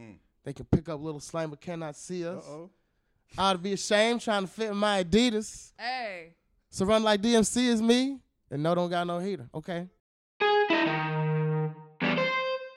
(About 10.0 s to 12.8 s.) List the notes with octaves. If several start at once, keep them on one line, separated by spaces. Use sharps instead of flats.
G#4
E4 D#5
D#3
E2 G3
C5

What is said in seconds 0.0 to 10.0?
They can pick up little slang but cannot see us. Uh-oh. I ought to be ashamed trying to fit in my Adidas. Hey. So run like DMC is me, and no don't got no heater. Okay.